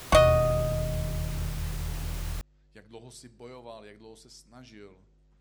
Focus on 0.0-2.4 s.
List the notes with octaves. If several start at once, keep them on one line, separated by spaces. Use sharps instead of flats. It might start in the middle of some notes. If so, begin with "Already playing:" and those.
E1 D#2 F#4 D#5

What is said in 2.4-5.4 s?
jak dlouho si bojoval, jak dlouho se snažil,